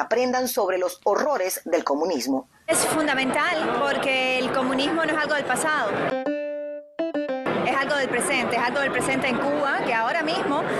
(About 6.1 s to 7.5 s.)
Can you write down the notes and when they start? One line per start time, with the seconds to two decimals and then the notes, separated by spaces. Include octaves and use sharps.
6.11 C4
6.26 D4
6.99 E4
7.14 D4
7.29 C4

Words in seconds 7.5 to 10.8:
es algo del presente, es algo del presente en Cuba, que ahora mismo